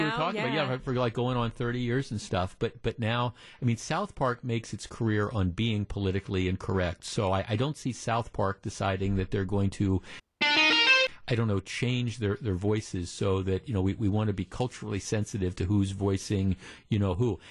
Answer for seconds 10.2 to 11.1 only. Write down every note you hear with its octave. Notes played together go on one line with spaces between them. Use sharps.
D4
D#4
A#4 A#5
C5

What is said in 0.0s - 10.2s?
what we're talking about. Yeah, for like going on 30 years and stuff. But but now, I mean, South Park makes its career on being politically incorrect. So I, I don't see South Park deciding that they're going to,